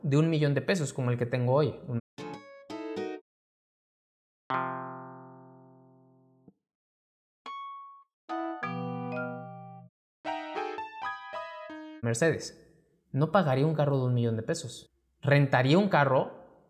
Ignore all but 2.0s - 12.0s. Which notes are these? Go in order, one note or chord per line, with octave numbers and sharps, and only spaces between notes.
D2 C#3 F3 C#4 A4
C#5
D#4 E4 A4
D#4 F#4 A#4
C3 F3
C#6
E4 D#5 F#5 A5
B2 F3 B3 G4
D#5 F6
D#4 D#5 E5 F#5 G5 A#5
D#4 F#4 G#4 A4 G5 G#5
A5
G5 B5 D#6 G#6
D#5 E5 B5 D#6
D#4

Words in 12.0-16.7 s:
Mercedes. No pagaría un carro de un millón de pesos. Rentaría un carro